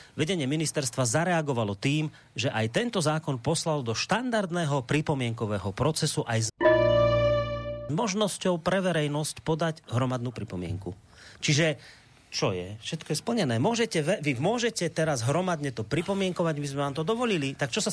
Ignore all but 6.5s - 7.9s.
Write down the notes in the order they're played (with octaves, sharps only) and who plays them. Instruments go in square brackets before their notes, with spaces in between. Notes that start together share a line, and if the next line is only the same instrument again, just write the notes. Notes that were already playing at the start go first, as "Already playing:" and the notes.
[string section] A#1 D5 [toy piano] E4 F4 D#5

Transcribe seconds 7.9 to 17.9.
možnosťou pre verejnosť podať hromadnú pripomienku. Čiže čo je? Všetko je splnené. Môžete, vy môžete teraz hromadne to pripomienkovať, my sme vám to dovolili, tak čo sa